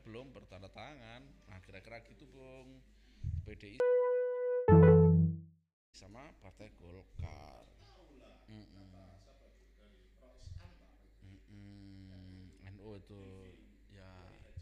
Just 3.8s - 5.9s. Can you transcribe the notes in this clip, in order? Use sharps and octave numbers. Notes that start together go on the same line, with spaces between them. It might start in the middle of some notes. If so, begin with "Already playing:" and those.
Already playing: B4
F#2 E3 A4
B4
A4